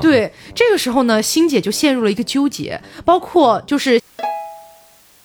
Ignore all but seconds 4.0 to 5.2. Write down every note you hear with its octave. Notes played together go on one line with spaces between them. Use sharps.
E5 G#5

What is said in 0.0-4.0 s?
对，这个时候呢，欣姐就陷入了一个纠结，包括就是。